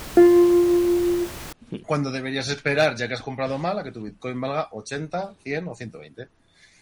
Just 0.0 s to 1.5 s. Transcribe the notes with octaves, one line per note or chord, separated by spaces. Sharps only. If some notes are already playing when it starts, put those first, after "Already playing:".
F4